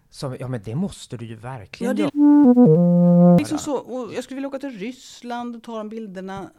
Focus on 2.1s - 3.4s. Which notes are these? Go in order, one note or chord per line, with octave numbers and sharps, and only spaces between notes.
D4
B3
B3
D#3
F3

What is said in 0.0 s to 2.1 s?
Som, ja, men det måste du ju verkligen Ja, det är göra.